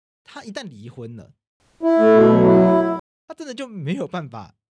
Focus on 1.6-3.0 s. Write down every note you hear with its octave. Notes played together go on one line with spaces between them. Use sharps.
E4
A3
B2
F#3
E4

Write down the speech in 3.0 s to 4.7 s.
她真的就没有办法